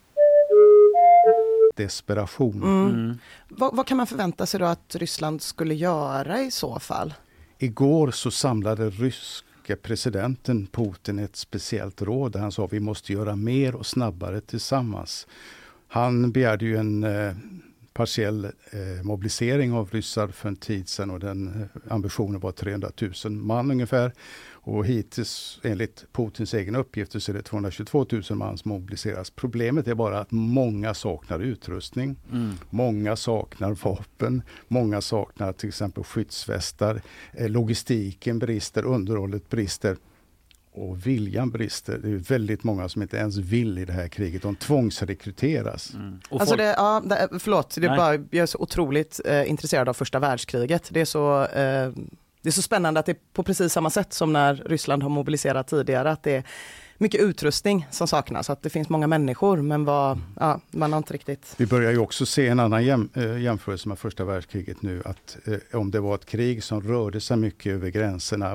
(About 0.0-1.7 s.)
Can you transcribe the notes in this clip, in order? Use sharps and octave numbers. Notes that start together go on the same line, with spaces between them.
D5
G#4
F5
A4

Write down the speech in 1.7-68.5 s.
desperation. Mm. Vad, vad kan man förvänta sig då att Ryssland skulle göra i så fall? Igår så samlade ryska presidenten Putin ett speciellt råd där han sa vi måste göra mer och snabbare tillsammans. Han begärde ju en eh, partiell eh, mobilisering av ryssar för en tid sedan och den eh, ambitionen var 300 000 man ungefär. Och hittills enligt Putins egna uppgifter så är det 222 000 man som mobiliseras. Problemet är bara att många saknar utrustning. Mm. Många saknar vapen. Många saknar till exempel skyddsvästar. Eh, Logistiken brister, underhållet brister. Och viljan brister. Det är väldigt många som inte ens vill i det här kriget. De tvångsrekryteras. Alltså det, ja, det, förlåt, det är bara, jag är så otroligt eh, intresserad av första världskriget. Det är, så, eh, det är så spännande att det är på precis samma sätt som när Ryssland har mobiliserat tidigare. Att det är mycket utrustning som saknas, att det finns många människor men vad, ja, man har inte riktigt... Vi börjar ju också se en annan jäm, eh, jämförelse med första världskriget nu. Att eh, om det var ett krig som rörde sig mycket över gränserna,